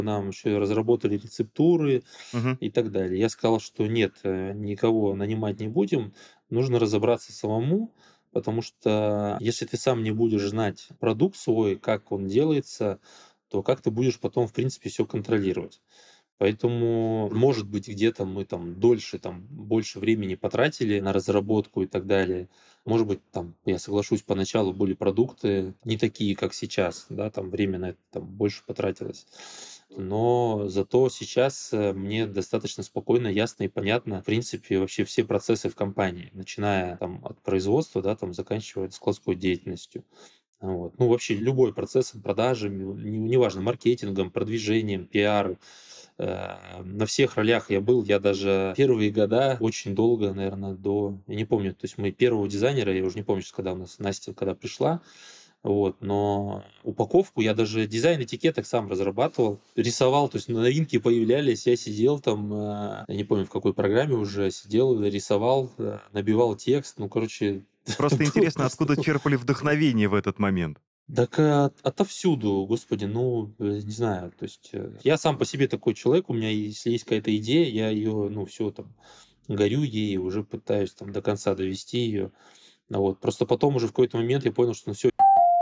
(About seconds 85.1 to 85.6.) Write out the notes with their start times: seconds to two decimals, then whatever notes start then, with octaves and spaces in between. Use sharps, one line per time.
85.19 G5
85.37 F5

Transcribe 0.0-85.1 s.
нам еще разработали рецептуры угу. и так далее. Я сказал, что нет, э, никого нанимать не будем, нужно разобраться самому, потому что если ты сам не будешь знать продукт свой, как он делается, то как ты будешь потом, в принципе, все контролировать. Поэтому, может быть, где-то мы там дольше, там, больше времени потратили на разработку и так далее. Может быть, там, я соглашусь, поначалу были продукты не такие, как сейчас, да, там время на это там больше потратилось. но зато сейчас э, мне достаточно спокойно, ясно и понятно, в принципе, вообще все процессы в компании, начиная там, от производства, да, там, заканчивая складской деятельностью. Вот. Ну, вообще любой процесс продажами, неважно, маркетингом, продвижением, пиар, э, на всех ролях я был. Я даже первые года очень долго, наверное, до... Я не помню, то есть мы первого дизайнера, я уже не помню, когда у нас Настя, когда пришла, вот, но упаковку я даже дизайн этикеток сам разрабатывал, рисовал, то есть новинки появлялись, я сидел там, э, я не помню в какой программе уже, сидел, рисовал, э, набивал текст, ну, короче... Просто интересно, откуда черпали вдохновение в этот момент? Так от, отовсюду, господи, ну, э, не знаю, то есть я сам по себе такой человек, у меня, если есть какая-то идея, я ее, ну, все там, горю ей, уже пытаюсь там до конца довести ее. Вот. Просто потом уже в какой-то момент я понял, что ну все,